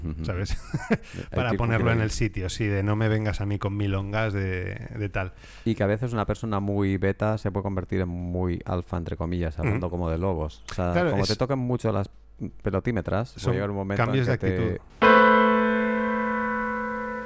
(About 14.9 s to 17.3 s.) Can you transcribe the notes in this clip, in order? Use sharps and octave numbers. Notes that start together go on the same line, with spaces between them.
A3 B4 C5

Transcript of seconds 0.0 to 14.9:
¿Sabes? Para ponerlo en el sitio, sí, de no me vengas a mí con milongas de, de tal. Y que a veces una persona muy beta se puede convertir en muy alfa, entre comillas, hablando como de lobos. O sea, Claro, como es- te tocan mucho las pelotímetras, Son llegar un momento cambios en de que te- actitud.